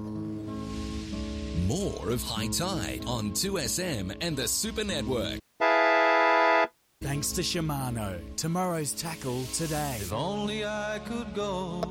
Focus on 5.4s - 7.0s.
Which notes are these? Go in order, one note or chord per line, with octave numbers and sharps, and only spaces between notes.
E4 G#4 B4 E5 F5 A5